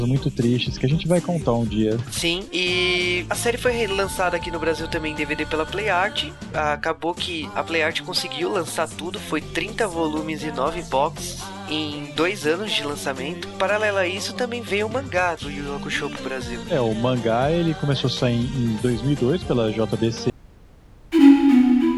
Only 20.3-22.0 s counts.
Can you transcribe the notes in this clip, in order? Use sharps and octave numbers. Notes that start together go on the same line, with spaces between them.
E4
C#4
B3
E4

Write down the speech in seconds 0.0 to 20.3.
muito tristes que a gente vai contar um dia. Sim, e a série foi lançada aqui no Brasil também em DVD pela PlayArt. Acabou que a PlayArt conseguiu lançar tudo, foi 30 volumes e 9 boxes em dois anos de lançamento. Paralelo a isso, também veio o mangá do Yu Hakusho pro Brasil. É, o mangá ele começou a sair em 2002 pela JBC